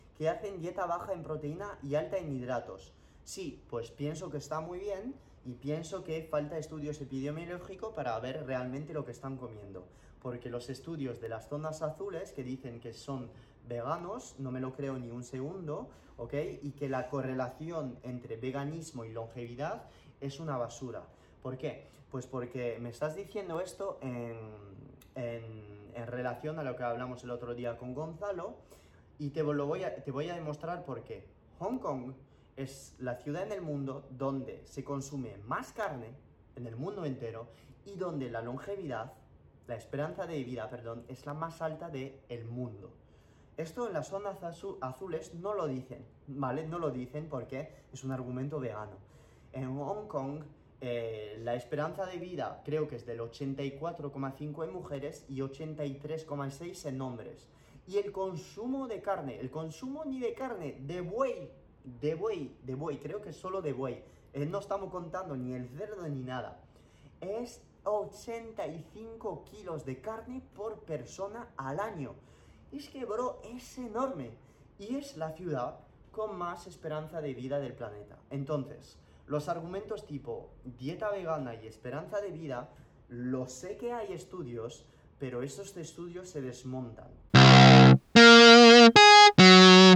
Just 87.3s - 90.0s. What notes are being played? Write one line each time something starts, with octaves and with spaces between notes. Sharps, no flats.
C2
A#3
G#4
F#3